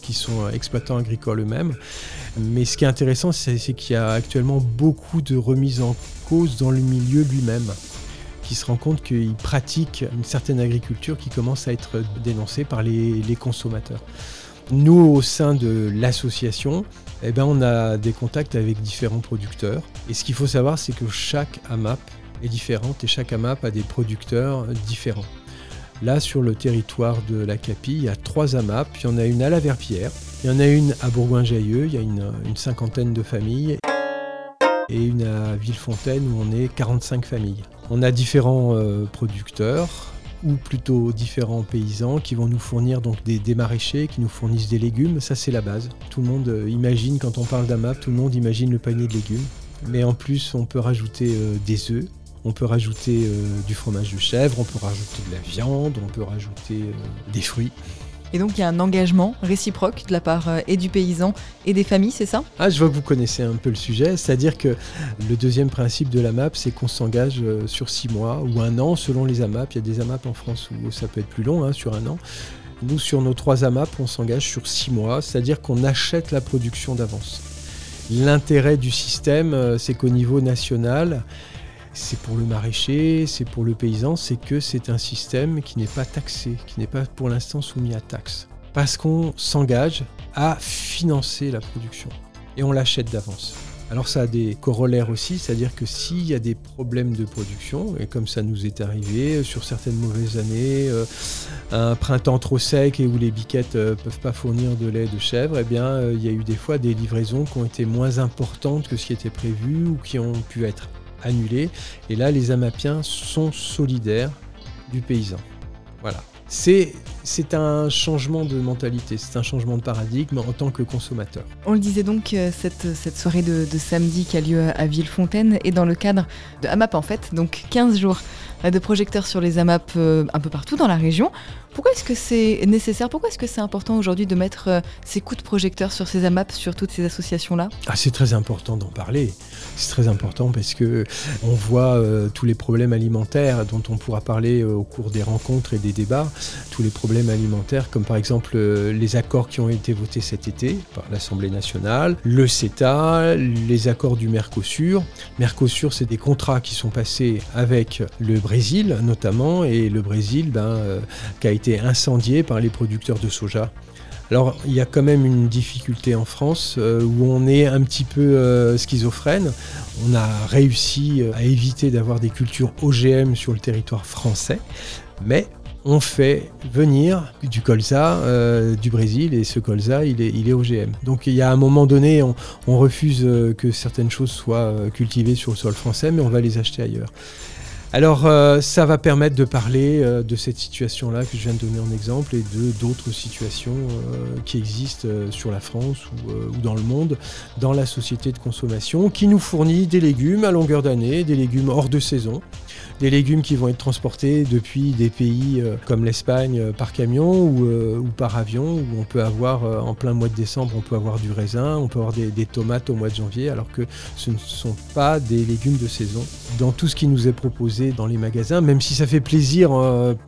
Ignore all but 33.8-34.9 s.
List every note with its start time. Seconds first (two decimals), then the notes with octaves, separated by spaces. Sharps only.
33.84 D3 C#4
34.61 D#4 F4 C5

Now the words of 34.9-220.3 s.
et une à Villefontaine où on est 45 familles. On a différents euh, producteurs, ou plutôt différents paysans qui vont nous fournir donc des, maraîchers, qui nous fournissent des légumes. Ça, c'est la base. Tout le monde euh, imagine, quand on parle d'AMAP, tout le monde imagine le panier de légumes. Mais en plus, on peut rajouter euh, des œufs, on peut rajouter euh, du fromage de chèvre, on peut rajouter de la viande, on peut rajouter des fruits. Et donc il y a un engagement réciproque de la part euh, et du paysan et des familles, c'est ça? Ah, je vois que vous connaissez un peu le sujet, c'est-à-dire que le deuxième principe de la MAP, c'est qu'on s'engage euh, sur six mois ou un an selon les AMAP. Il y a des AMAP en France où ça peut être plus long, hein, sur un an. Nous, sur nos trois AMAP, on s'engage sur six mois, c'est-à-dire qu'on achète la production d'avance. L'intérêt du système, euh, c'est qu'au niveau national, c'est pour le maraîcher, c'est pour le paysan, c'est que c'est un système qui n'est pas taxé, qui n'est pas pour l'instant soumis à taxe. Parce qu'on s'engage à financer la production et on l'achète d'avance. Alors ça a des corollaires aussi, c'est-à-dire que s'il y a des problèmes de production, et comme ça nous est arrivé sur certaines mauvaises années, euh, un printemps trop sec et où les biquettes ne euh, peuvent pas fournir de lait de chèvre, eh bien euh, il y a eu des fois des livraisons qui ont été moins importantes que ce qui était prévu ou qui ont pu être annulé. Et là, les Amapiens sont solidaires du paysan. Voilà. C'est, c'est un changement de mentalité, c'est un changement de paradigme en tant que consommateur. On le disait donc, euh, cette, cette soirée de, de, samedi qui a lieu à Villefontaine est dans le cadre de AMAP en fait, donc 15 jours de projecteurs sur les AMAP euh, un peu partout dans la région. Pourquoi est-ce que c'est nécessaire? Pourquoi est-ce que c'est important aujourd'hui de mettre euh, ces coups de projecteur sur ces AMAP, sur toutes ces associations-là? Ah, C'est très important d'en parler. C'est très important parce que on voit euh, tous les problèmes alimentaires dont on pourra parler au cours des rencontres et des débats. Tous les problèmes alimentaires, comme par exemple les accords qui ont été votés cet été par l'Assemblée nationale, le CETA, les accords du Mercosur. Mercosur, c'est des contrats qui sont passés avec le Brésil notamment, et le Brésil ben, euh, qui a été incendié par les producteurs de soja. Alors il y a quand même une difficulté en France euh, où on est un petit peu euh, schizophrène. On a réussi à éviter d'avoir des cultures OGM sur le territoire français, mais on fait venir du colza euh, du Brésil et ce colza il est, OGM. Donc il y a un moment donné on, on refuse que certaines choses soient cultivées sur le sol français mais on va les acheter ailleurs. Alors euh, ça va permettre de parler euh, de cette situation-là que je viens de donner en exemple et de d'autres situations euh, qui existent sur la France ou, dans le monde dans la société de consommation qui nous fournit des légumes à longueur d'année, des légumes hors de saison, des légumes qui vont être transportés depuis des pays comme l'Espagne par camion ou, par avion où on peut avoir en plein mois de décembre on peut avoir du raisin, on peut avoir des, des tomates au mois de janvier alors que ce ne sont pas des légumes de saison. Dans tout ce qui nous est proposé dans les magasins, même si ça fait plaisir, euh,